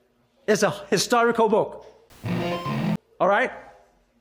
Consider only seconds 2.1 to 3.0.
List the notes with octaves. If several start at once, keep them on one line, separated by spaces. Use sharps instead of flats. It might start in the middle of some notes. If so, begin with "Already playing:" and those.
B2 F3
F4 C5
C6
C#3 A3
E3 G#3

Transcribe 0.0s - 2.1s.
It's a historical book.